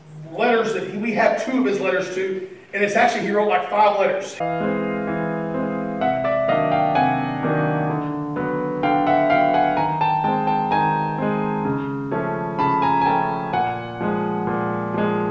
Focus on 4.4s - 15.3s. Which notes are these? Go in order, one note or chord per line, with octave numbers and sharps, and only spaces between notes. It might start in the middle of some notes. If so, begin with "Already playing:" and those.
Already playing: E3 D#5 F5
G#3 C4
E3
G#3 C4
C3 E5 F#5
D5 E5
D#3 F#3 A#3 D4 D#5 F5
F5 G5
C3 F#5 G#5
D#3 F#3 A#3 D4
D3
F#3 B3
D3 F5 G5
E5 F#5
F#3 B3 F5 G5
F#5 G#5
D#3 G#5 A#5
G5 A5
G#3 C4 G5 A5
G5 A5
D#3 G#5 A#5
G#3 C4
C#3
F3 A3 C#4
C#3 A5 B5
G#5 A#5
G#5
F3 A3 C#4 G5 A5
A#2 F#5 G#5
F3 G#3
A#2
F3 G#3